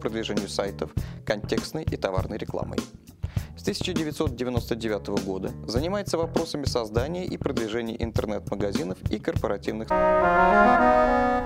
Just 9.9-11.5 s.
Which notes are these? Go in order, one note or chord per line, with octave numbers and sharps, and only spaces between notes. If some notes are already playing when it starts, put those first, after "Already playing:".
Already playing: F#3 D#4
F3 F4
F#3
G#3
B3
B3 D#4
C#4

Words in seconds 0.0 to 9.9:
продвижению сайтов, контекстной и товарной рекламой. С 1999 года занимается вопросами создания и продвижения интернет-магазинов и корпоративных